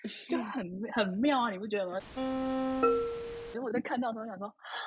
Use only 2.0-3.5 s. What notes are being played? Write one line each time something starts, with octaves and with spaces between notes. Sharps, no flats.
C4
A#4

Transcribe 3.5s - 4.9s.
因为我在看到的时候想说，